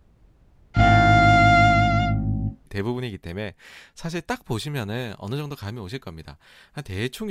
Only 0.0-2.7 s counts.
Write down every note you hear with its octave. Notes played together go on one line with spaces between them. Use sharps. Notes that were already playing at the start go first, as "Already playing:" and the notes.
G#1 A2 F5